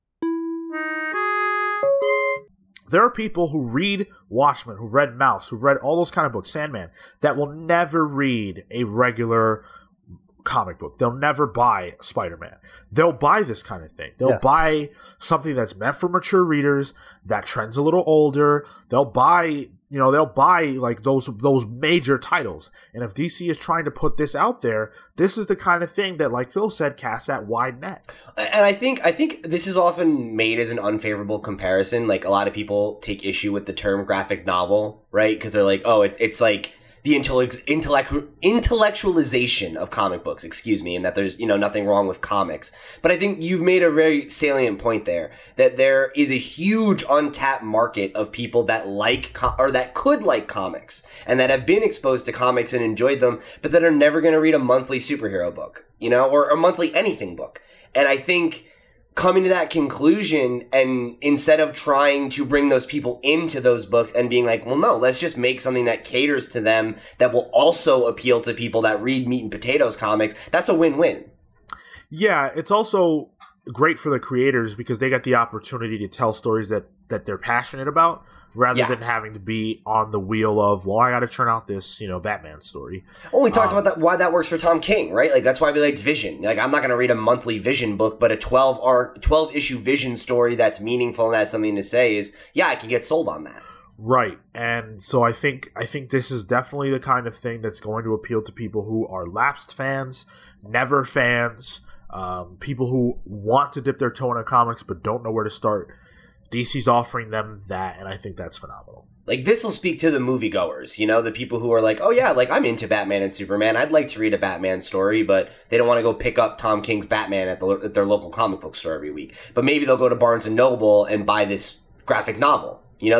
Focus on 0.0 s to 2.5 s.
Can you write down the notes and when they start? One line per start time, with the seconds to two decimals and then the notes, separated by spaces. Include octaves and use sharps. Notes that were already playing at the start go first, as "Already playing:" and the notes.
0.22 E4
0.72 D#4
1.14 F#4 G#4
1.83 C#5
2.02 G#4 C6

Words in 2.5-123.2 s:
there are people who read Watchmen, who've read Maus, who've read all those kind of books, Sandman, that will never read a regular comic book. They'll never buy Spider Man. They'll buy this kind of thing. They'll Yes. buy something that's meant for mature readers, that trends a little older. They'll buy, you know, they'll buy like those those major titles. And if DC is trying to put this out there, this is the kind of thing that, like Phil said, casts that wide net. And I think I think this is often made as an unfavorable comparison. Like a lot of people take issue with the term graphic novel, right? Because they're like, oh, it's it's like the intellect, intellect intellectualization of comic books. Excuse me, and that there's you know nothing wrong with comics. But I think you've made a very salient point there that there is a huge untapped market of people that like or that could like comics and that have been exposed to comics and enjoyed them, but that are never going to read a monthly superhero book, you know, or a monthly anything book. And I think coming to that conclusion and instead of trying to bring those people into those books and being like, well, no, let's just make something that caters to them that will also appeal to people that read meat and potatoes comics, that's a win-win. Yeah, it's also great for the creators because they get the opportunity to tell stories that that they're passionate about rather Yeah. than having to be on the wheel of well i got to turn out this you know batman story Well, we talked Um, about that, why that works for Tom King, right? Like that's why we liked Vision. Like I'm not going to read a monthly Vision book, but a 12 arc, 12 issue Vision story that's meaningful and has something to say is, yeah, I can get sold on that. right and so i think i think this is definitely the kind of thing that's going to appeal to people who are lapsed fans never fans um, people who want to dip their toe into comics but don't know where to start dc's offering them that and i think that's phenomenal Like this will speak to the moviegoers, you know, the people who are like, oh yeah, like I'm into Batman and Superman. I'd like to read a Batman story, but they don't want to go pick up Tom King's Batman at, the, at their local comic book store every week. But maybe they'll go to Barnes and Noble and buy this graphic novel, you know,